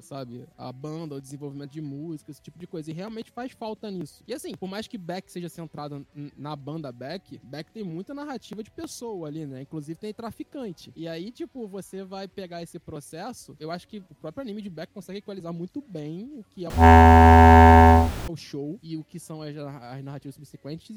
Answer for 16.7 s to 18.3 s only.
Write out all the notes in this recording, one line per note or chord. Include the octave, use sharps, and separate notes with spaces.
E2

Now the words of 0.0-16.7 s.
sabe? A banda, o desenvolvimento de música, esse tipo de coisa. E realmente faz falta nisso. E assim, por mais que Beck seja centrado na banda Beck, Beck tem muita narrativa de pessoa ali, né? Inclusive tem traficante. E aí, tipo, você vai pegar esse processo. Eu acho que o próprio anime de Beck consegue equalizar muito bem o que é